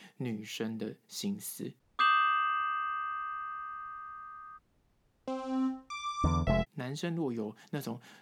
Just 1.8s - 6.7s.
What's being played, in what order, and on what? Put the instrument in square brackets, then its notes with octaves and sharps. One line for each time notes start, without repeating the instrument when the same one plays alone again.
[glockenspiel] D6 D#6 G6 C7 E7 F#7
[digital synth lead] C4
D6
[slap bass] E2 D3
[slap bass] F1 G#3 [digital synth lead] E5